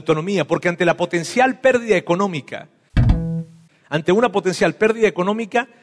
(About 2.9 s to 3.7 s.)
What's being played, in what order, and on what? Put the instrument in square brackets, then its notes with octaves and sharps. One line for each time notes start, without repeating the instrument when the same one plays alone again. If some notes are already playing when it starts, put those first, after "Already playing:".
[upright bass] B2
A2
E3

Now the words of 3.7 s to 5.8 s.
ante una potencial pérdida económica,